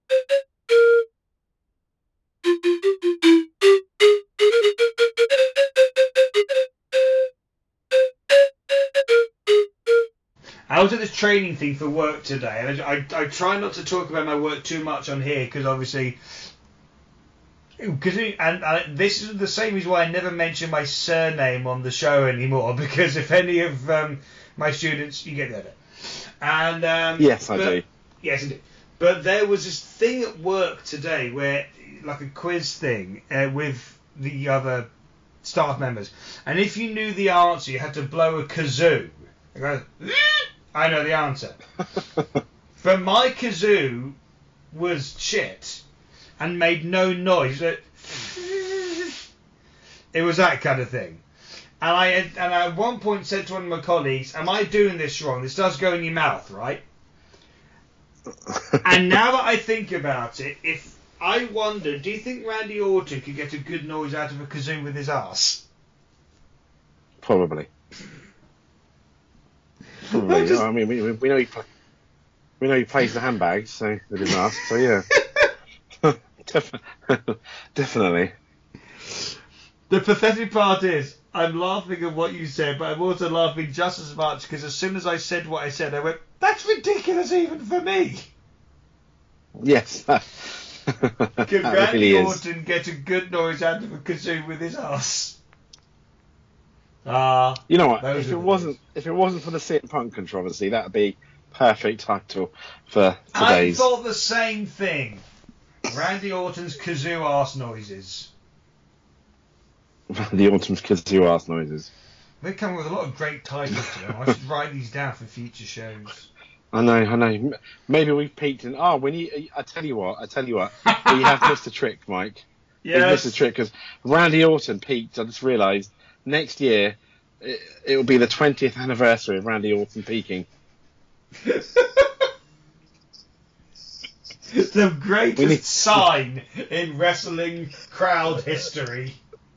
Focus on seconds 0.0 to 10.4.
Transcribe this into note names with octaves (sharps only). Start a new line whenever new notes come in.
C5
C#5
A#4
F4
F4
G4
F4
E4
G4
G#4
G#4
A#4
G#4
A#4
A#4
A#4
C#5
C5
C#5
C5
C5
C5
G#4
C#5
C5
C5
C5
C#5
C#5
C#5
A#4
G#4
A#4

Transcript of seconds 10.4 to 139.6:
I was at this training thing for work today, and I, I, I try not to talk about my work too much on here because obviously. Because and uh, this is the same reason why I never mention my surname on the show anymore. Because if any of um, my students, you get the idea. And um, Yes, I but- do. Yes, indeed. But there was this thing at work today where, like a quiz thing uh, with the other staff members, and if you knew the answer, you had to blow a kazoo. Goes, I know the answer. But my kazoo was shit and made no noise. It it was that kind of thing. And I and I at one point said to one of my colleagues, "Am I doing this wrong? This does go in your mouth, right?" And now that I think about it, if I wonder, do you think Randy Orton could get a good noise out of a kazoo with his ass? Probably. Probably. I just- I mean, we, we know he pl- we know he plays the handbag, so with his ass. So yeah, Def- definitely. The pathetic part is, I'm laughing at what you said, but I'm also laughing just as much because as soon as I said what I said, I went, "That's ridiculous, even for me." Yes. that Could that Randy really is. Orton get a good noise out of a kazoo with his ass? Ah, You know what? If it wasn't if it wasn't for the CM Punk controversy, that'd be perfect title for I thought the same thing. Randy Orton's kazoo ass noises. the Orton's kazoo ass noises. They come with a lot of great titles to them. I should write these down for future shows. I know, I know. Maybe we've peaked in. Oh, when you, I tell you what, I tell you what, we have missed a trick, Mike. We've missed a trick because Randy Orton peaked. I just realised next year it, it will be the 20th anniversary of Randy Orton peaking. the greatest need- sign in wrestling crowd history.